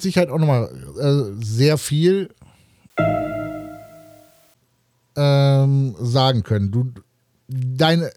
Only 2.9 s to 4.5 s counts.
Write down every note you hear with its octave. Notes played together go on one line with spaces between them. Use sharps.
A1 D#4 E5 F5